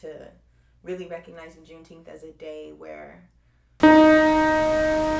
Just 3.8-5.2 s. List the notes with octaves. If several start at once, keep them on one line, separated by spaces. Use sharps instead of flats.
D#4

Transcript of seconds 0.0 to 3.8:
to really recognizing Juneteenth as a day where